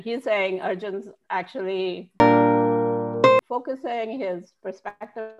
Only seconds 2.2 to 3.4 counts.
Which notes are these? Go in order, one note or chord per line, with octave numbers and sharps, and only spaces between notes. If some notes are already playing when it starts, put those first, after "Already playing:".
Already playing: A#2 G3 A#3 D4 A#4
C5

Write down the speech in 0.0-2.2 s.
he's saying Arjun's actually